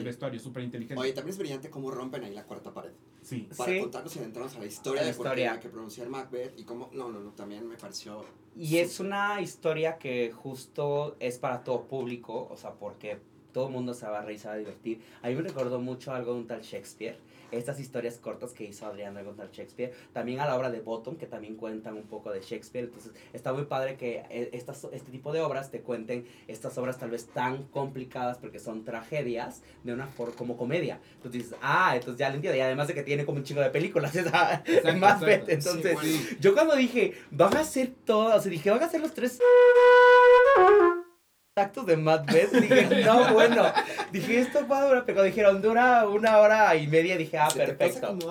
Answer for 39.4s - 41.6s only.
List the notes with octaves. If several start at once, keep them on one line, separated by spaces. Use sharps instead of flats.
B4
B4
C#5
F#4
G#4
F4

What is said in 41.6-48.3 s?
actos de Macbeth, dije, no, bueno, dije, esto va a durar, pero dijeron, dura una hora y media, dije, ah, perfecto.